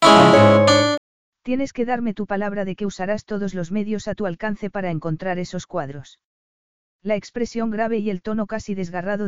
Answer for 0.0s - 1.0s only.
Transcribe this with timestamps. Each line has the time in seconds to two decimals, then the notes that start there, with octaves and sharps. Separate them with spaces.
0.02 G#3 C#4 E4
0.16 C#3 F3
0.33 G#2 C#5
0.68 D4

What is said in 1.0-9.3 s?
Tienes que darme tu palabra de que usarás todos los medios a tu alcance para encontrar esos cuadros. La expresión grave y el tono casi desgarrado